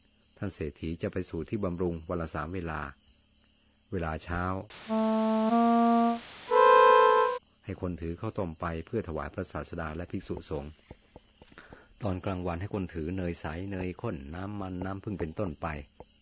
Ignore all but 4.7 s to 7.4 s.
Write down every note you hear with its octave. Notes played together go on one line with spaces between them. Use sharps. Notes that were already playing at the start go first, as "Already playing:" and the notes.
A3
A#3
A4 B4 C5